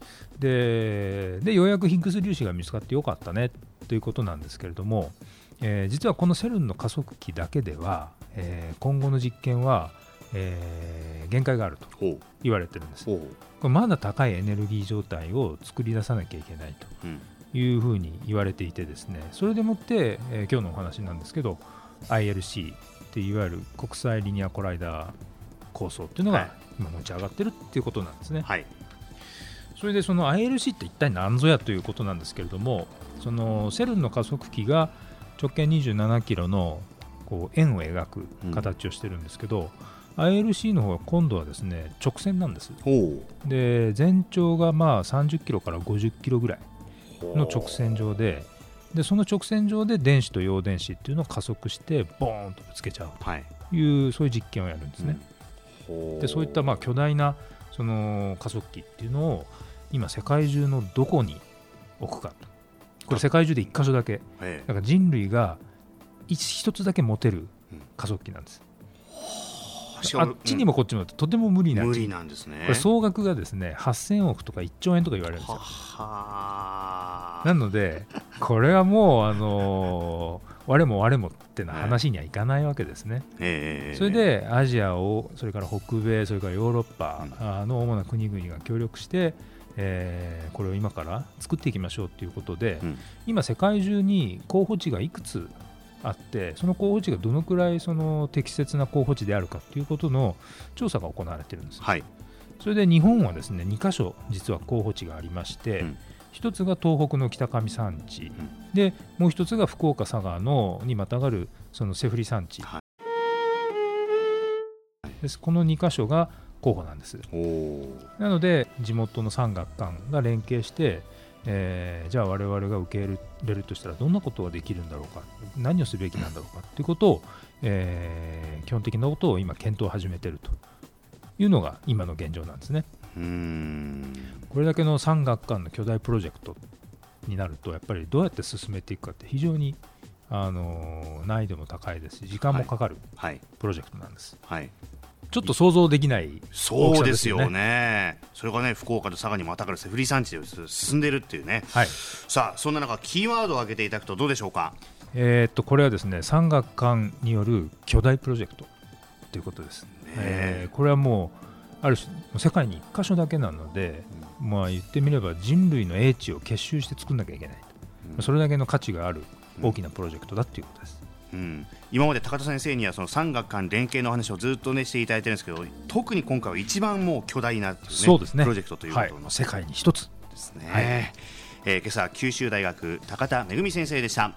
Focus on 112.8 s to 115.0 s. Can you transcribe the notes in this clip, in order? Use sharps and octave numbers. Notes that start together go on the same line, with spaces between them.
A#4
G#4
A4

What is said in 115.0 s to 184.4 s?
です、この2か所が 候補なんです。なので地元の産学官が連携してえー、じゃあ我々が受け入れるとしたらどんなことができるんだろうか。何をすべきなんだろうか。ということをえー、基本的なことを今検討を始めているというのが今の現状なんですね。これだけの産学官の巨大プロジェクトになるとやっぱりどうやって進めていくかって非常にあの難易度も高いですし時間もかかるプロジェクトなんです。はい、はいちょっと想像できない、ね、そうですよね、それがね福岡と佐賀にまたがるセフリ産地で進んでるっていうね、はい、さあそんな中、キーワードを挙げていただくとどうでしょうか？えー、っとこれはですね産学官による巨大プロジェクトということです、ねえ。ー、これはも うある種世界に1箇所だけなので、うん、まあ言ってみれば人類の英知を結集して作んなきゃいけない、うん、それだけの価値がある大きなプロジェクトだということです。うん、今まで高田先生にはその産学官連携の話をずっとねしていただいてるんですけど特に今回は一番もう巨大な、ね、そうですね。プロジェクトということの、はい、世界に一つですね。はいえー、今朝九州大学高田恵先生でした。